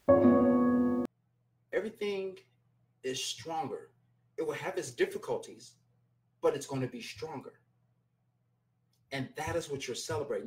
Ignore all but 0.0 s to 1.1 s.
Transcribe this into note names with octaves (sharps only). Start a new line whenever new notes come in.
F2 C#5
B3